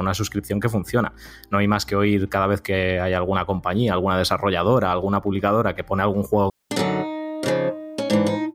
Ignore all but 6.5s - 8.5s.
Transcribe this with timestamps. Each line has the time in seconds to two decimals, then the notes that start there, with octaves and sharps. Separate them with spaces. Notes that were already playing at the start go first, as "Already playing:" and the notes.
6.71 D4
6.76 F#2 D3 F#3 D#4
7.43 F2 C#3 F3
7.98 C#4
8.10 G#2 E3 D4
8.26 D#4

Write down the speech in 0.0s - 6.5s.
una suscripción que funciona. No hay más que oír cada vez que hay alguna compañía, alguna desarrolladora, alguna publicadora que pone algún juego